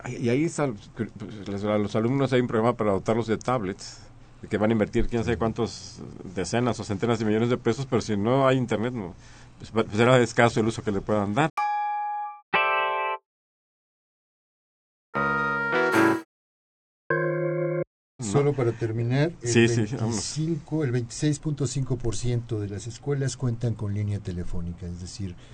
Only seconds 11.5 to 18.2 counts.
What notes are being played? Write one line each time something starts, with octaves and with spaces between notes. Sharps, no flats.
G#5 D6 D7
G4 A4 C5 D5 E5
C#2 A#4 D#6
E3 B3 E4 F#4
A2 C#3 G3 E4
D#3 F4 C5 C#5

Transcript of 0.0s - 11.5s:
Y ahí pues, a los alumnos hay un programa para dotarlos de tablets, que van a invertir quién sabe cuántos decenas o centenas de millones de pesos, pero si no hay internet, no, será escaso el uso que le puedan dar.